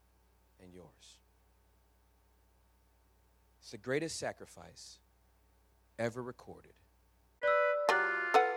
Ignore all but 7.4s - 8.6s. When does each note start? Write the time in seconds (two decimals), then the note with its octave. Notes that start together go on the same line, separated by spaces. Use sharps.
7.43 B4 D5 E6
7.89 F#3 F4 G4 D5 D6 F#6
8.34 A4 B4 F#5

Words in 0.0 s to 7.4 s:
and yours. It's the greatest sacrifice ever recorded